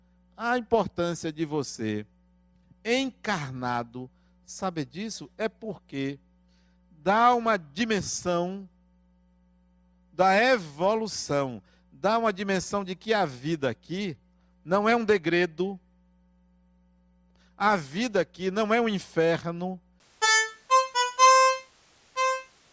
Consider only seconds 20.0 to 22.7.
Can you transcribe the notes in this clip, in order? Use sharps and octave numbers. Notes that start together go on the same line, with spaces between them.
A4
C5
B4
C5
C5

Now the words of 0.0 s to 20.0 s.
A importância de você, encarnado, saber disso é porque dá uma dimensão da evolução, dá uma dimensão de que a vida aqui não é um degredo, a vida aqui não é um inferno,